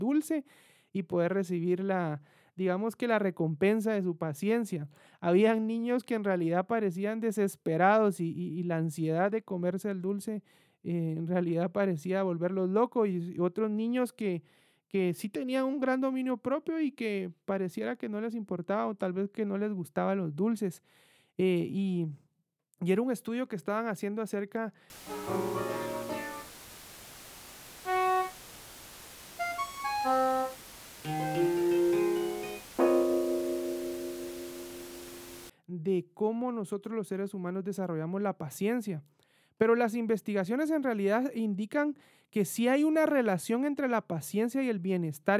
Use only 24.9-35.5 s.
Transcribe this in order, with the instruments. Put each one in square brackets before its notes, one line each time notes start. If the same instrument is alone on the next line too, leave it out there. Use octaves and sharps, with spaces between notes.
[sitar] F#2 G#4
[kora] A#2 F#3 G3
C#4 D5 D#5
[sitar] D#3 G#3 C4
[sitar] D4 [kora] A4 D#5 E5
[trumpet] F#4
[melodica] F5
C#6
G#5
C4
[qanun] D#3
C5
F3
A#4
C5
G#3
F#5
D#5
[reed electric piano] C4 F4 A#4 B4 C#5 D#5